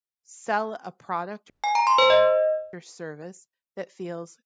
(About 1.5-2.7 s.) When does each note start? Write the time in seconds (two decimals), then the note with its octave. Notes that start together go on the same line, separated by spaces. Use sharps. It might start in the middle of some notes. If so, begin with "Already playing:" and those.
1.64 G#5
1.75 A#5
1.87 C6
1.98 C5
2.10 D#5